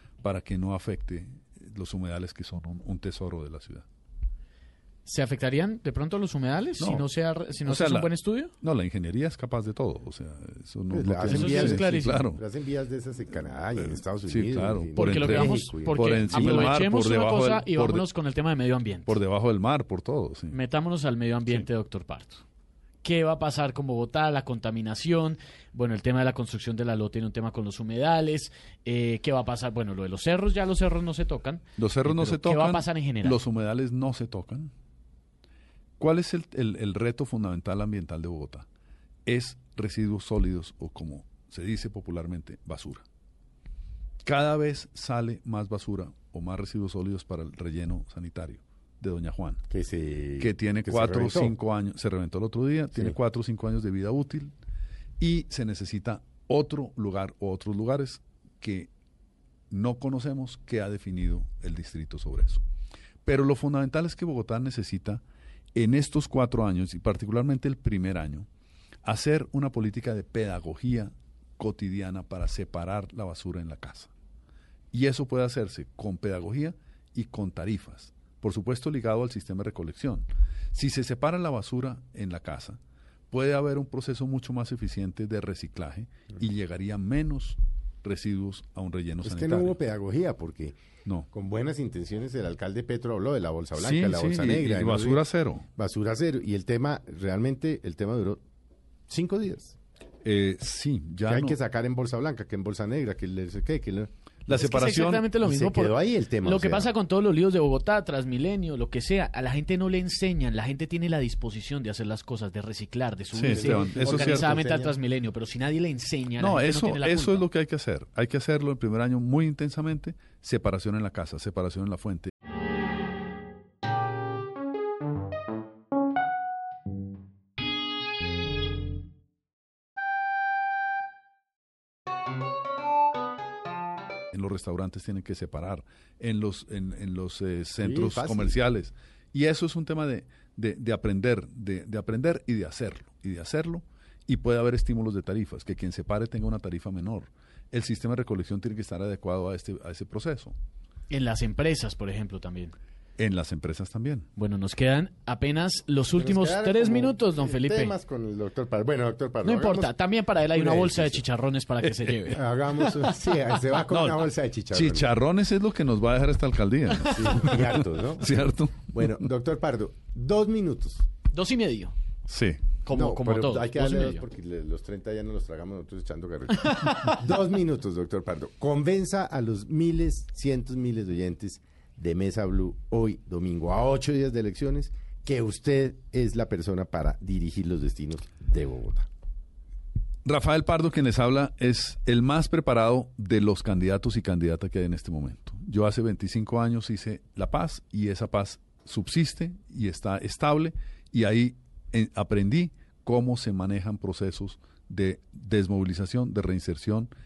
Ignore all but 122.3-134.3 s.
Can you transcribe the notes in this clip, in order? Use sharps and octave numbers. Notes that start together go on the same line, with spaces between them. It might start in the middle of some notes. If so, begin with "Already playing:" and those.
D2 G2 F#3 A#3 G4 G#4
A#2 C#3 G4
C#4
G#4
D3
G2
D#5
A2
C#4
F#5
G2
B2 B3 D4 G#4
F2
F1 D3
G5
F#4
C3
C#5
C#4
D4
B3
G#4
F3
G3
D5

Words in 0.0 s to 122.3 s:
para que no afecte los humedales que son un, un tesoro de la ciudad. ¿Se afectarían de pronto los humedales No. si no, sea, si no O se hace un buen estudio? No, la ingeniería es capaz de todo. O sea, eso no, Pues no hacen sí vías, es clarísimo. claro. hacen vías de esas en Canadá y en Estados Sí, Unidos. claro, y en por Porque lo que vamos, porque por encima del mar, aprovechemos una cosa del- y de- vámonos con el tema de medio ambiente. Por debajo del mar, por todo. Sí. Metámonos al medio ambiente, doctor Parto. ¿Qué va a pasar con Bogotá? La contaminación, bueno, el tema de la construcción de la LO tiene un tema con los humedales, eh, ¿qué va a pasar? Bueno, lo de los cerros, ya los cerros no se tocan. Los cerros Eh, no se tocan. ¿Qué va a pasar en general? Los humedales no se tocan. ¿Cuál es el, el- el reto fundamental ambiental de Bogotá? Es residuos sólidos o como se dice popularmente, basura. Cada vez sale más basura o más residuos sólidos para el relleno sanitario. de Doña Juan, Que, se, que tiene que cuatro o cinco años, se reventó el otro día, tiene cuatro o cinco años de vida útil y se necesita otro lugar o otros lugares que no conocemos que ha definido el distrito sobre eso. Pero lo fundamental es que Bogotá necesita en estos cuatro años y particularmente el primer año hacer una política de pedagogía cotidiana para separar la basura en la casa. Y eso puede hacerse con pedagogía y con tarifas. Por supuesto, ligado al sistema de recolección. Si se separa la basura en la casa, puede haber un proceso mucho más eficiente de reciclaje y llegaría menos residuos a un relleno Es que sanitario. no hubo pedagogía porque No. con buenas intenciones el alcalde Petro habló de la bolsa blanca, Sí, la sí, bolsa negra. y basura cero. Basura cero. Y el tema, realmente, el tema duró cinco días. Eh, sí, ya que hay no. que sacar en bolsa blanca, que en bolsa negra, que le qué, que le- La Es que es separación. exactamente lo mismo. se quedó ahí el tema, Lo que sea. pasa con todos los líos de Bogotá, Transmilenio, lo que sea, a la gente no le enseñan, la gente tiene la disposición de hacer las cosas, de reciclar, de subirse Esteban, eso es organizadamente al Transmilenio, pero si nadie le enseña, la No, gente eso, tiene la eso culpa. es lo que hay que hacer. Hay que hacerlo el primer año muy intensamente. Separación en la casa, separación en la fuente.